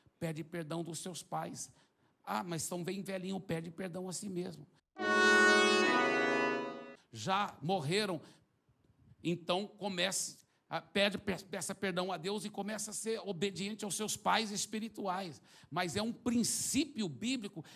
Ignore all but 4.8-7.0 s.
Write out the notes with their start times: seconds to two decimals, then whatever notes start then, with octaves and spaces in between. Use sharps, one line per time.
4.99 A2 G#3 D#4 F#4
5.83 D#2 C#3 E3 B3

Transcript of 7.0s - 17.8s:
Já morreram, então comece pede, peça perdão a Deus e começa a ser obediente aos seus pais espirituais. Mas é um princípio bíblico.